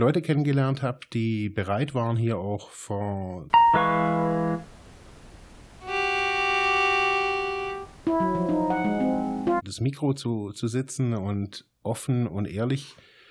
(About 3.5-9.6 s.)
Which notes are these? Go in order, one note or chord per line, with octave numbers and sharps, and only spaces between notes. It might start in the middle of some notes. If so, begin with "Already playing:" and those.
A#5
E3 G#3 B4 F5 C#6
F#4 G4
E4
F#3
F3
D#4
F#5
G#3
C4
F4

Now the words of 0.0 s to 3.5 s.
Leute kennengelernt habe, die bereit waren, hier auch vor